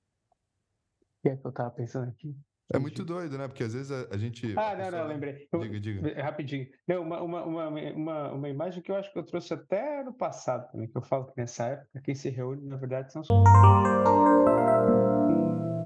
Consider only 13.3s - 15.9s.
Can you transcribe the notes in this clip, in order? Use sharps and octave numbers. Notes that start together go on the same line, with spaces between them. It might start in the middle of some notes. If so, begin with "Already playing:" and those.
Already playing: G2 F3 A#3
A#4
C5
G3 D5
C5
D4 A#4
C5
A#2 E5
F5
E5
A#2
E3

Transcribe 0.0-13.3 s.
o que é que eu estava pensando aqui? É muito doido, né? Porque às vezes a, a gente. Ah, não, não, lembrei. Diga, diga. Rapidinho. Não, uma, uma, uma, uma, uma imagem que eu acho que eu trouxe até no passado também, que eu falo que nessa época quem se reúne, na verdade, são os